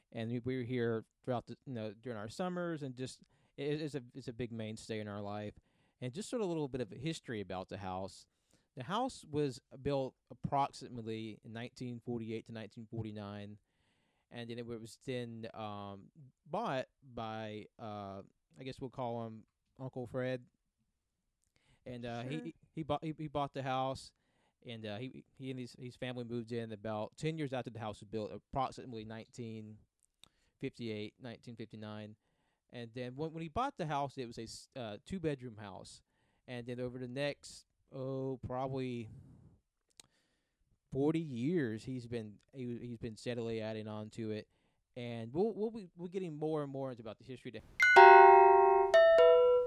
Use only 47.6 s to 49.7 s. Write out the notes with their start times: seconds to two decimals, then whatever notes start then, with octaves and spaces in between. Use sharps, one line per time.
47.80 F#6 C7
47.96 F#4 G4 F5 G5 A#5
48.94 E5
49.18 B4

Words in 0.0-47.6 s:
and we, we were here throughout the you know during our summers and just it, it's a it's a big mainstay in our life and just sort of a little bit of history about the house. The house was built approximately in 1948 to 1949, and then it was then um, bought by uh, I guess we'll call him Uncle Fred. And uh, Sure. he he bought he, he bought the house, and uh, he he and his his family moved in about ten years after the house was built, approximately 1958, 1959. And then when when he bought the house, it was a uh, two bedroom house, and then over the next oh probably forty years, he's been he, he's been steadily adding on to it, and we'll we'll be we're getting more and more into about the history of the